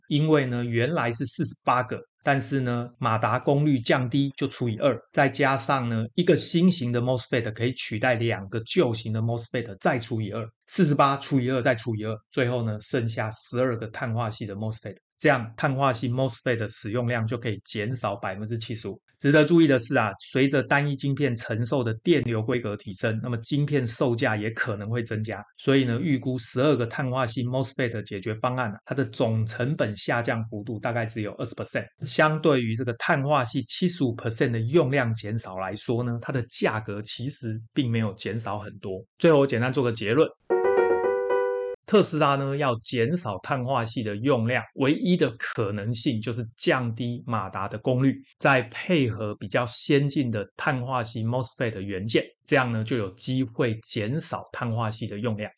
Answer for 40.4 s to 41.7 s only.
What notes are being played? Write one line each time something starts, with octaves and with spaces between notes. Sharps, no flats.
F#4 A#4
G4 B4
F#4 A#4
F#4 A#4
G4 B4
G4 B4